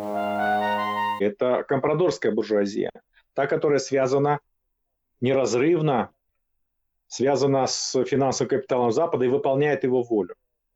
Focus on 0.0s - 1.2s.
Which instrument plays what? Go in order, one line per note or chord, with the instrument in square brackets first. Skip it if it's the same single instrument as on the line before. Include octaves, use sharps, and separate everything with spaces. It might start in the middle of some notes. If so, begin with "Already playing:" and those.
Already playing: [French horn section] G#2
[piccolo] F5
F#5
A#5
C6
A#5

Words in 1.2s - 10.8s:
Это компрадорская буржуазия. Та, которая связана неразрывно, связана с финансовым капиталом Запада и выполняет его волю.